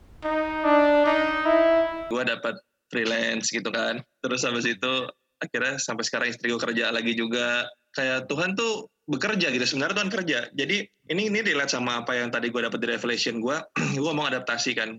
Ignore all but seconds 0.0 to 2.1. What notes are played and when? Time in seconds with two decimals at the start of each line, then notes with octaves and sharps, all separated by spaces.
0.24 D#4
0.64 D4
1.06 D#4
1.46 E4